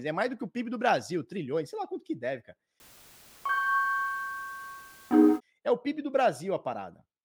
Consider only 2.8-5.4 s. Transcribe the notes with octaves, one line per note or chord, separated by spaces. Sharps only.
C#6 G6
B3 D#4 G#4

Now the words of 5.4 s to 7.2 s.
É o PIB do Brasil a parada.